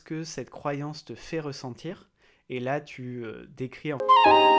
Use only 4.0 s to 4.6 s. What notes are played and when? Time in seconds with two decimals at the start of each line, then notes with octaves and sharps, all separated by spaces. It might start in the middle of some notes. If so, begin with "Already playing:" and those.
Already playing: G#4 C5
4.09 C6
4.16 A#5
4.24 D#4 G4 G#5
4.31 A#5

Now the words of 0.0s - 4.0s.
que cette croyance te fait ressentir. Et là, tu euh, décris en